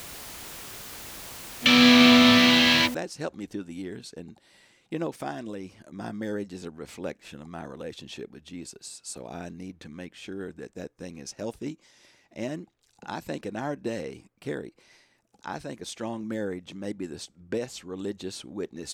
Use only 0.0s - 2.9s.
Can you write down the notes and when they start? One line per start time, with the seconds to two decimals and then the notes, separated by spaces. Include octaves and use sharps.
1.66 B3 E4 D5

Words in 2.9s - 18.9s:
that's helped me through the years. And, you know, finally, my marriage is a reflection of my relationship with Jesus. So I need to make sure that that thing is healthy. And I think in our day, Carrie, I think a strong marriage may be the best religious witness